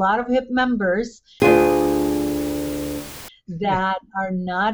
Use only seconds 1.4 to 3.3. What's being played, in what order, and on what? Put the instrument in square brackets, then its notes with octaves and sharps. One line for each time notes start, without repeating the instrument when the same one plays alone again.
[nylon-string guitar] D2 D4 F4 G#4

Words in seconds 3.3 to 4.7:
that are not